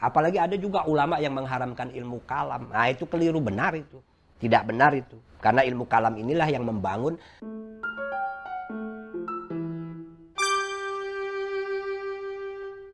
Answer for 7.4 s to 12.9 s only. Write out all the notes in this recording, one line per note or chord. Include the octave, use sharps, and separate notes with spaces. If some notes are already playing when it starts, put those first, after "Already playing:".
A3
F6
C#5
G5
F#5
A3
F3
E6
E3
G4 D6 G6